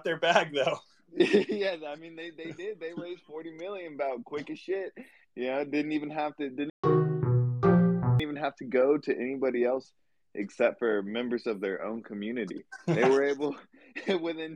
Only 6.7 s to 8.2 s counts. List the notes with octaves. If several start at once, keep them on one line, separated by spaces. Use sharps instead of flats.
C3 D#3 F#4
B2
A#2 F3 G4
B2